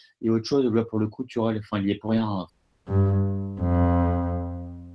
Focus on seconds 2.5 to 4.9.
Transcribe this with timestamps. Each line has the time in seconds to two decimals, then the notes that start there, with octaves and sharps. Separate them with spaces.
2.88 G2
3.61 F2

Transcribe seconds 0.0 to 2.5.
et autre chose, là, pour le coup, tu vois, enfin, il y est pour rien,